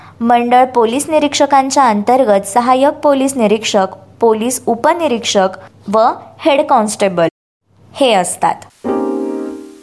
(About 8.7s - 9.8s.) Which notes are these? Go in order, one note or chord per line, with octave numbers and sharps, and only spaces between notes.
A#3 C4 C#4 D#4 G4